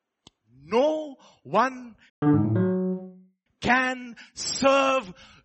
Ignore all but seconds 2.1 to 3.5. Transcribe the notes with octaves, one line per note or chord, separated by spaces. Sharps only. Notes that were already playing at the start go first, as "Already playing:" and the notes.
D3
G#2
A2
F#3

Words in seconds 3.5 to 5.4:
can serve